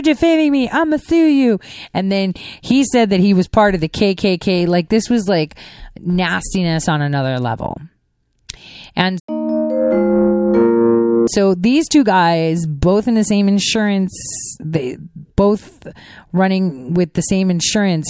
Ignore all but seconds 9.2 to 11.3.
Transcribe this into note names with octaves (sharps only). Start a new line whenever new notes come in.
A#3 D#4 D#5
D#5
C5
G#3 F4
A#3 F4 A#4